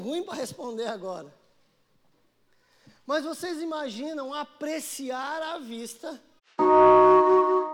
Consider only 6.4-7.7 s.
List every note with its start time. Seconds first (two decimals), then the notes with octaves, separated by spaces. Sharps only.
6.59 D#4 F#4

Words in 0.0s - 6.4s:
ruim para responder agora. Mas vocês imaginam apreciar a vista